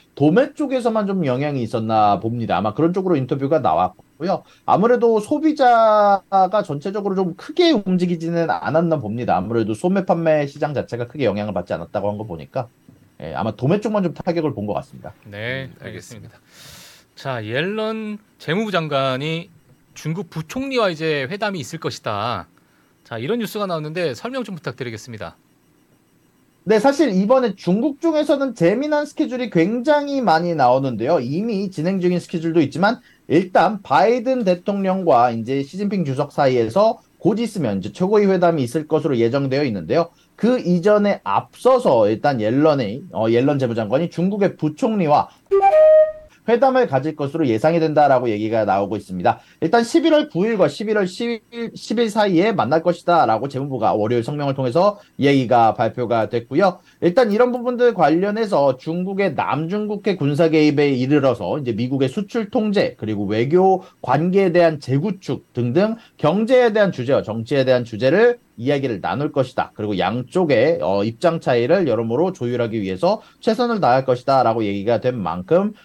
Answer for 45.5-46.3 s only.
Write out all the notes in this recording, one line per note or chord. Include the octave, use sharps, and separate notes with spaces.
G4
G5
D#5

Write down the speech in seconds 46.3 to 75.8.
회담을 가질 것으로 예상이 된다라고 얘기가 나오고 있습니다. 일단 11월 9일과 11월 10일, 10일 사이에 만날 것이다라고 재무부가 월요일 성명을 통해서 얘기가 발표가 됐고요. 일단 이런 부분들 관련해서 중국의 남중국해 군사 개입에 이르러서 이제 미국의 수출 통제 그리고 외교 관계에 대한 재구축 등등 경제에 대한 주제와 정치에 대한 주제를 이야기를 나눌 것이다. 그리고 양쪽의 어, 입장 차이를 여러모로 조율하기 위해서 최선을 다할 것이다 라고 얘기가 된 만큼